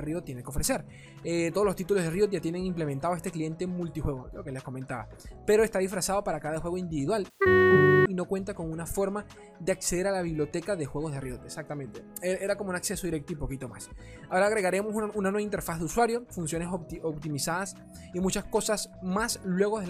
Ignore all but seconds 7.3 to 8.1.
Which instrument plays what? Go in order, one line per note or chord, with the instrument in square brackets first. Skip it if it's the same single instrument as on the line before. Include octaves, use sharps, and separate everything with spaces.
[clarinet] G4
[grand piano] G2 [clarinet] F#4
[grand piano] D3 G3